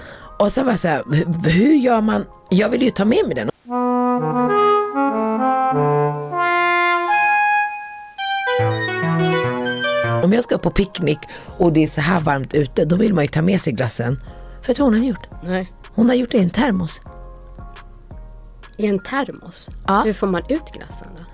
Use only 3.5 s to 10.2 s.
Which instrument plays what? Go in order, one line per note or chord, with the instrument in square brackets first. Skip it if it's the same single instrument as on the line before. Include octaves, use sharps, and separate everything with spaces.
[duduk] B3
D#3
B3
G#4
C#4
A3
C4
D3
[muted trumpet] F4
G#5
[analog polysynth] G5
B4
A2
A#6
F#4
E3
F#4
B4
B2
G6
D5
A#2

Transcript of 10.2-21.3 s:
Om jag ska på picknick och det är så här varmt ute, då vill man ju ta med sig glassen. För du vad hon har gjort? Nej. Hon har gjort det i en termos. I en termos? Ja. Hur får man ut glassen då?